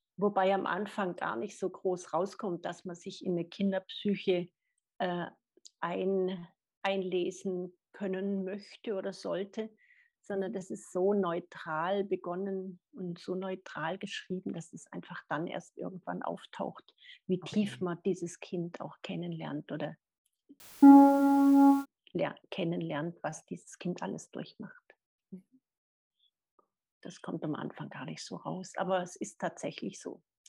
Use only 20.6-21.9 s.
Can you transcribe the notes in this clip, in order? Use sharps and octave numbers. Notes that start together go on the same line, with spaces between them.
C#4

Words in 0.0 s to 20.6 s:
Wobei am Anfang gar nicht so groß rauskommt, dass man sich in eine Kinderpsyche äh, ein, einlesen können möchte oder sollte, sondern das ist so neutral begonnen und so neutral geschrieben, dass es einfach dann erst irgendwann auftaucht, wie okay. tief man dieses Kind auch kennenlernt oder